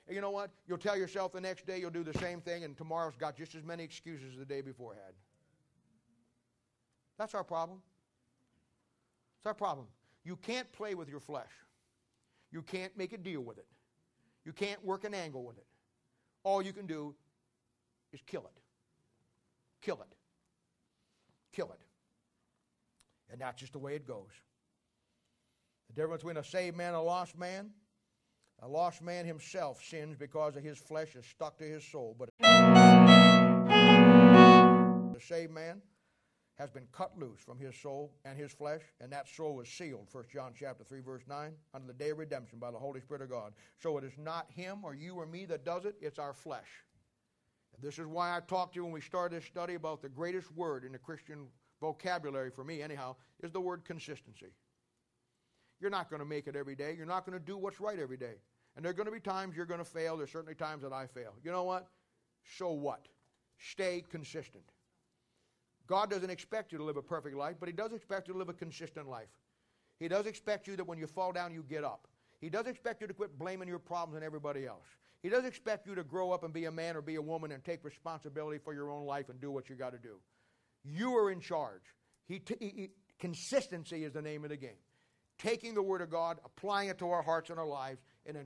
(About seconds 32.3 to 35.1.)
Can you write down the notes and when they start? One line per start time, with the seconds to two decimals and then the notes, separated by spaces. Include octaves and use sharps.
32.43 B2 F#3 A#3 E5
32.75 F#5
33.07 E5
33.70 A#2 F#3 B3 G#4
34.34 F#4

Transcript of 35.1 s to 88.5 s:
a saved man has been cut loose from his soul and his flesh, and that soul is sealed, 1 John chapter 3, verse 9, under the day of redemption by the Holy Spirit of God. So it is not him or you or me that does it, it's our flesh. This is why I talked to you when we started this study about the greatest word in the Christian vocabulary for me, anyhow, is the word consistency. You're not going to make it every day. You're not going to do what's right every day. And there are going to be times you're going to fail. There's certainly times that I fail. You know what? So what? Stay consistent. God doesn't expect you to live a perfect life, but He does expect you to live a consistent life. He does expect you that when you fall down, you get up. He does expect you to quit blaming your problems on everybody else. He does expect you to grow up and be a man or be a woman and take responsibility for your own life and do what you got to do. You are in charge. He t- he, consistency is the name of the game. Taking the Word of God, applying it to our hearts and our lives, and then